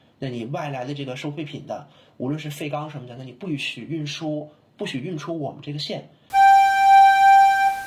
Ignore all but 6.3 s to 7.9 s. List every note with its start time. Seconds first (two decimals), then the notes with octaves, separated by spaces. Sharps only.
6.34 G5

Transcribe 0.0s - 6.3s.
那你外来的这个收废品的，无论是废钢什么的，那你不许运输，不许运出我们这个县。